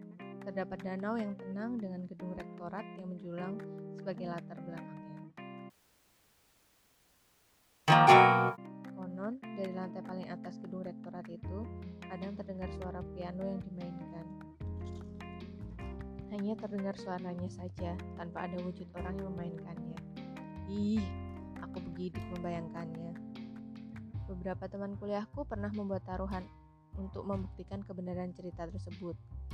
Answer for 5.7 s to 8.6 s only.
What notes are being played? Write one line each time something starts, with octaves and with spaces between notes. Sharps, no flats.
D#3 F3 A#3
B2 F#3 G3 A#3 F#4 G5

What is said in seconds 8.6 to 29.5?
Konon, dari lantai paling atas gedung rektorat itu, kadang terdengar suara piano yang dimainkan. Hanya terdengar suaranya saja, tanpa ada wujud orang yang memainkannya. Ih, aku begitu membayangkannya. Beberapa teman kuliahku pernah membuat taruhan untuk membuktikan kebenaran cerita tersebut.